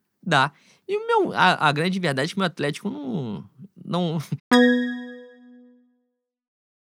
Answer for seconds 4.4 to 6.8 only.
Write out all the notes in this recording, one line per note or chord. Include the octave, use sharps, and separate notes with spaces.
B3 G#6 A#6